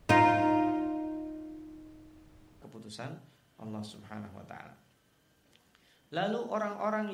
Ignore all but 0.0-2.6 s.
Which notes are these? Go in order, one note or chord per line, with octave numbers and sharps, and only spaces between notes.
D#4 F4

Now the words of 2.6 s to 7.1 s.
keputusan Allah Subhanahu Wa Taala. Lalu orang-orang